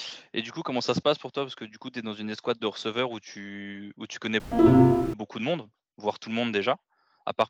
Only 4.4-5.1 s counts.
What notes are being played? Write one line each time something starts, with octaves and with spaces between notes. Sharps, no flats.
A#3
E4
C3
F4